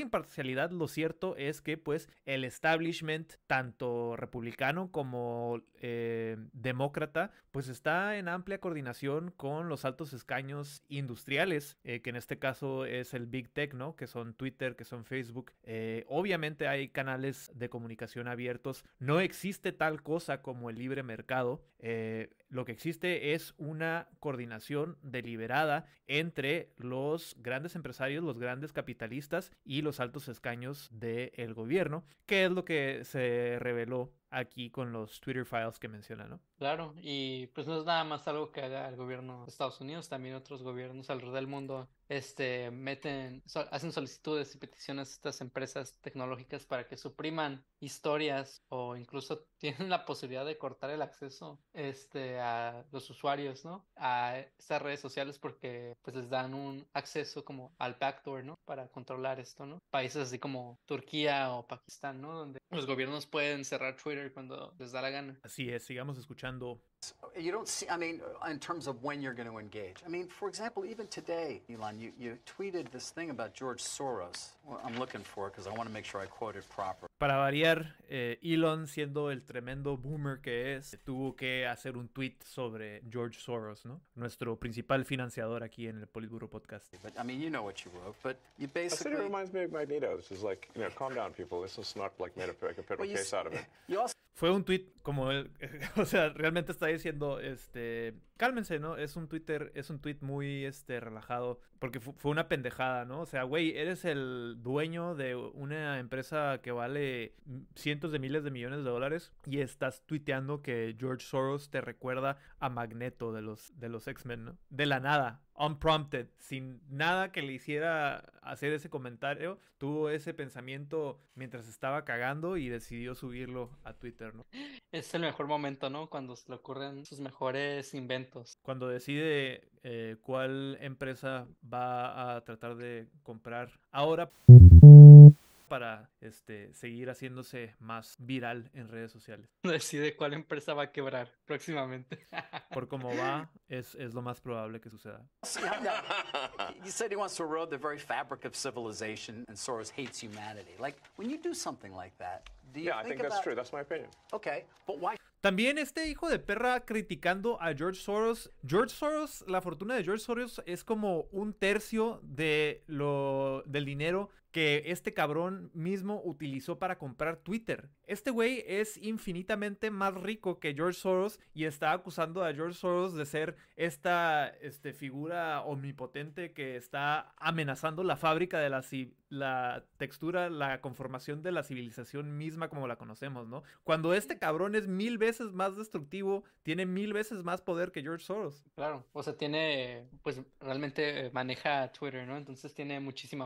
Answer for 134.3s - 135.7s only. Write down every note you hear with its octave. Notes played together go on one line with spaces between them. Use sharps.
B2
F2
E2
D3